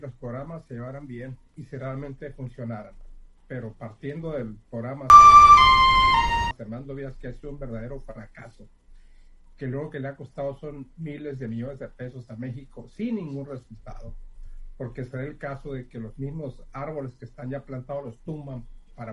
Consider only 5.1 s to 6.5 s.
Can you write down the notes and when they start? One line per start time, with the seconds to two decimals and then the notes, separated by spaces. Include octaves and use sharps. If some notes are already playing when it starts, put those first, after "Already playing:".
Already playing: D6
5.58 C6
6.14 A#5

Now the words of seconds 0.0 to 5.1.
los programas se llevaran bien y si realmente funcionaran. Pero partiendo del programa